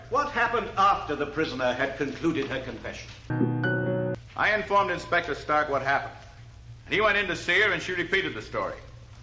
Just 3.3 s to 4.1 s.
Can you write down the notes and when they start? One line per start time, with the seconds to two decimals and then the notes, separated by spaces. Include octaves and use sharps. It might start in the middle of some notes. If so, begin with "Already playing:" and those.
Already playing: B2 D#3 G6
3.41 B2
3.64 F#3 F#6
3.86 F#3